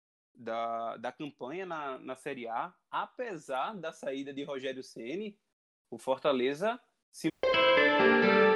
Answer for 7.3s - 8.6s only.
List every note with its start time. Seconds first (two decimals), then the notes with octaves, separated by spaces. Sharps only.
7.43 C5
7.54 E4
7.77 D4 A4
7.99 A#3 G4
8.22 G3 A4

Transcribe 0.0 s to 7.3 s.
da, da campanha na, na Série A, apesar da saída de Rogério Ceni, o Fortaleza se